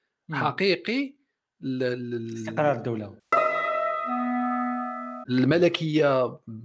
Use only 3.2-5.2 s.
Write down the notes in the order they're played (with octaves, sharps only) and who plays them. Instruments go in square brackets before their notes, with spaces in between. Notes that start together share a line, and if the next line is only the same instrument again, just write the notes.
[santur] D#5 E5
[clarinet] B3